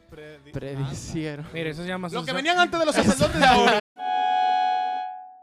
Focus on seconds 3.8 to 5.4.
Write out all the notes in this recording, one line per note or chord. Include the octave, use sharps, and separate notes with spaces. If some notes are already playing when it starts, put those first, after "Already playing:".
F#5 G#5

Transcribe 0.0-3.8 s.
predi- predicieron. Mire, eso se llama Lo que venían antes de los sacerdotes de ahora.